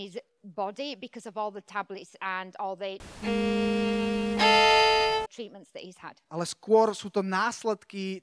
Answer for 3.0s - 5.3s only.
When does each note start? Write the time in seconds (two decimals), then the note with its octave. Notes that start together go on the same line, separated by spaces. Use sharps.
3.23 G#3 A#3
4.39 A4 D#5 F5